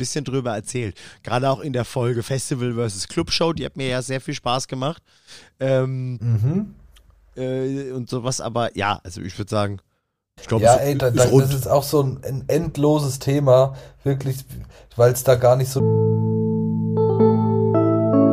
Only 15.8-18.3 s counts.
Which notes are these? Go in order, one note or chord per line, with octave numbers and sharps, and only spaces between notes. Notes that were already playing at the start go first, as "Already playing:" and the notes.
Already playing: A2 E3 A3 A4
A4
G4
A3 A4
E4 E5
C#4 C#5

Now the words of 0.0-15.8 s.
bisschen drüber erzählt. Gerade auch in der Folge Festival vs. Club Show, die hat mir ja sehr viel Spaß gemacht. Ähm, Mhm. äh, und sowas, aber ja, also ich würde sagen, ich glaube, Ja, ey, da, ist das ist auch so ein, ein endloses Thema, wirklich, weil es da gar nicht so